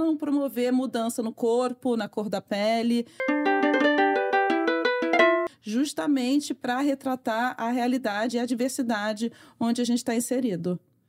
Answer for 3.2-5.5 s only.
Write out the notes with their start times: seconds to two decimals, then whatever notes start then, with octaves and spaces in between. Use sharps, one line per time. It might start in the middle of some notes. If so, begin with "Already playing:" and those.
Already playing: C5
3.28 D4
3.45 G4
3.63 D4 D5
3.73 C5
3.80 D4 D5
3.98 G4
4.15 B4
4.33 G4
4.50 E4
4.67 B4
4.85 B4
5.02 E4
5.13 F5
5.19 F4 E5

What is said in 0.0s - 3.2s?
não promover mudança no corpo, na cor da pele,